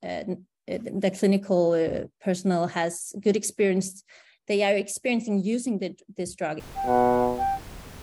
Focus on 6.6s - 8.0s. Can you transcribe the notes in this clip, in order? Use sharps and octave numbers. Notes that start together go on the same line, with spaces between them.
G5
B2 F#5
G5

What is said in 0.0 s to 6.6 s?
uh, the clinical uh, personnel has good experience they are experiencing using the, this drug.